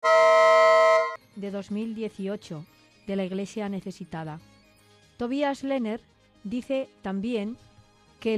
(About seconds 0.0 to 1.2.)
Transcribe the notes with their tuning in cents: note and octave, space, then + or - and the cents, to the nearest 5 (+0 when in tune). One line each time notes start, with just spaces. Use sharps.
A#4 +10 E5 -30 C6 +0